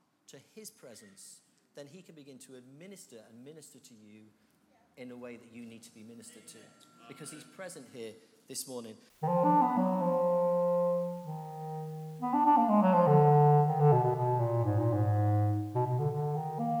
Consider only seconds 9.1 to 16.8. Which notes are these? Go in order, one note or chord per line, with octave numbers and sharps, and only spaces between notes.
D#3
F3
D4
B3
F#3
F3
D#3
B3
D4
D4
A#3
G#3
F#3
F3
D3
D#3
D3
B2
B2
B2
A#2
G#2
A#2
G#2
B2
B2
D3
D3
D#3
A#3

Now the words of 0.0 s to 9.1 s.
to his presence, then he can begin to administer and minister to you in a way that you need to be ministered to. Because he's present here this morning.